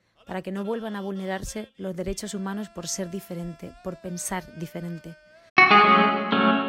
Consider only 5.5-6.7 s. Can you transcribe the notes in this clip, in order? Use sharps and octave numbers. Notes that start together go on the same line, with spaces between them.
F#4
G#3 G#4
F#3 A3 C#4
F#3 A3 C#4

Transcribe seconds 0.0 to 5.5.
para que no vuelvan a vulnerarse los derechos humanos por ser diferente, por pensar diferente.